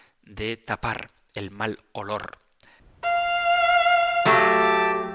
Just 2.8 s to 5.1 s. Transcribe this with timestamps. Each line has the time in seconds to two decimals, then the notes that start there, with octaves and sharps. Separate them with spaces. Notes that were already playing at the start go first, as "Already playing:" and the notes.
3.03 F5
4.25 F#3 A3 G4 A5 D6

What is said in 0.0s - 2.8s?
de tapar el mal olor.